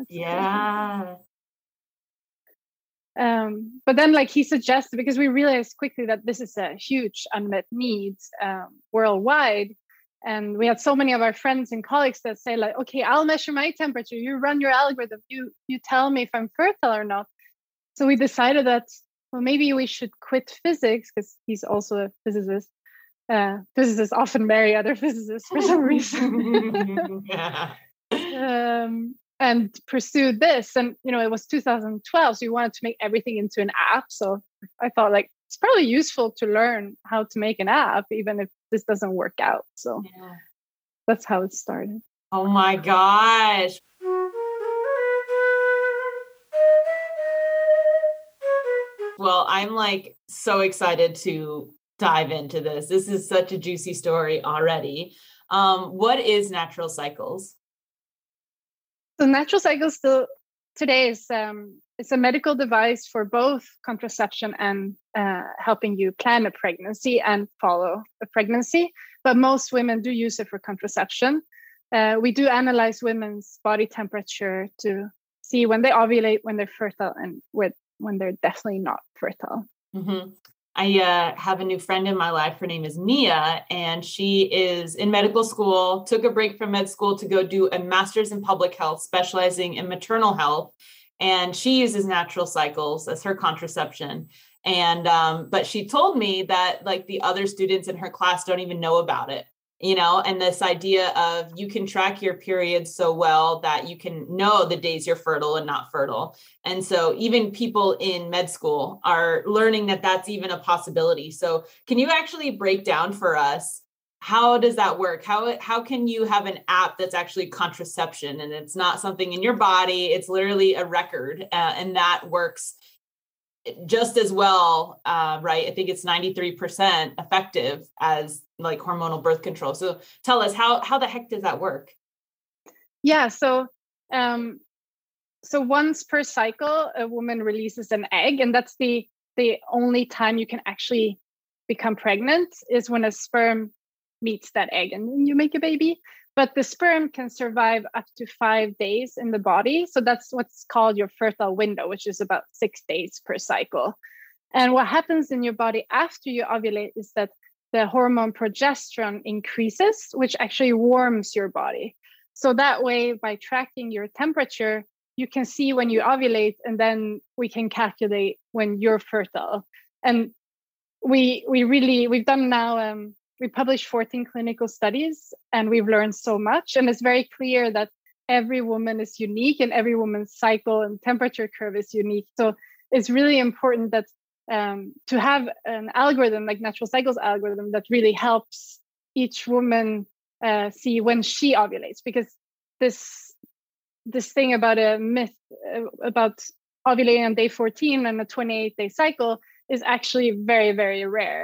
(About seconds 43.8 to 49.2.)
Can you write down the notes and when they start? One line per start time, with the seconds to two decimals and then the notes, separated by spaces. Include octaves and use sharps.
44.02 F#4
44.33 A#4
44.59 G#4
44.64 A#4
44.85 C#5
44.96 B4
45.28 B4
46.53 D#5
46.85 E5
47.16 D#5
48.42 C#5
48.64 B4
48.99 G#4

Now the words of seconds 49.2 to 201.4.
Well i'm like so excited to dive into this. This is such a juicy story already. Um, what is natural cycles? So natural cycles still today is um, it's a medical device for both contraception and uh, helping you plan a pregnancy and follow a pregnancy. But most women do use it for contraception. Uh, we do analyze women's body temperature to see when they ovulate, when they're fertile, and with, when they're definitely not fertile. Mm-hmm. I uh, have a new friend in my life. Her name is Mia, and she is in medical school, took a break from med school to go do a master's in public health, specializing in maternal health and she uses natural cycles as her contraception. And um, but she told me that like the other students in her class don't even know about it you know? And this idea of you can track your periods so well that you can know the days you're fertile and not fertile. And so even people in med school are learning that that's even a possibility. So can you actually break down for us how does that work? How how can you have an app that's actually contraception and it's not something in your body? It's literally a record uh, and that works just as well uh, right? I think it's 93% effective as like hormonal birth control. So tell us how how the heck does that work? Yeah so um so once per cycle a woman releases an egg and that's the the only time you can actually become pregnant is when a sperm meets that egg and you make a baby. But the sperm can survive up to five days in the body. So that's what's called your fertile window, which is about six days per cycle. And what happens in your body after you ovulate is that the hormone progesterone increases, which actually warms your body. So that way, by tracking your temperature, you can see when you ovulate, and then we can calculate when you're fertile. And we we really we've done now um, we published 14 clinical studies and we've learned so much. And it's very clear that every woman is unique and every woman's cycle and temperature curve is unique. So it's really important that um, to have an algorithm like natural cycles algorithm that really helps each woman uh, see when she ovulates because this this thing about a myth uh, about ovulating on day 14 and a 28 day cycle is actually very, very rare.